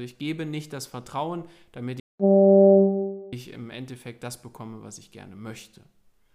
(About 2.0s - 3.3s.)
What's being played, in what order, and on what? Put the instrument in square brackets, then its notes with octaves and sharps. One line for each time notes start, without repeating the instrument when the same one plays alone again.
[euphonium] G3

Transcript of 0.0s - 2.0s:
ich gebe nicht das Vertrauen, damit